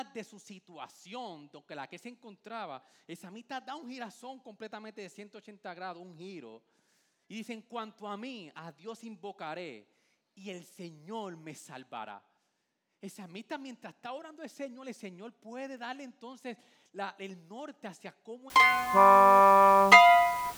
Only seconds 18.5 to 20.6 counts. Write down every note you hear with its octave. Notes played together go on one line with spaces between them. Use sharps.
B3 C6
G3
F5 B5 D#6